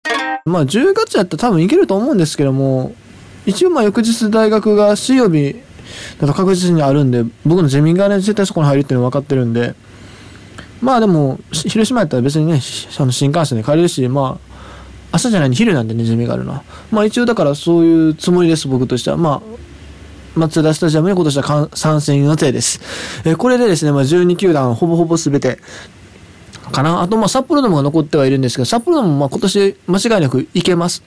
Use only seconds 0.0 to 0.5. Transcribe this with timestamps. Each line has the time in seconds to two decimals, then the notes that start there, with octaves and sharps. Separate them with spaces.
0.05 D#4
0.10 A#3
0.14 C#4
0.18 C4